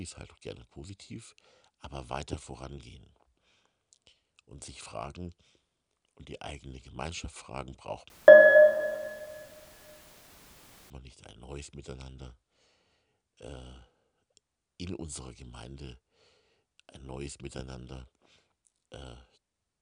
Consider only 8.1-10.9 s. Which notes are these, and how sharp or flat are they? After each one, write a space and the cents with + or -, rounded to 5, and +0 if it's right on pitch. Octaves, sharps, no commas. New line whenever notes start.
D#5 -40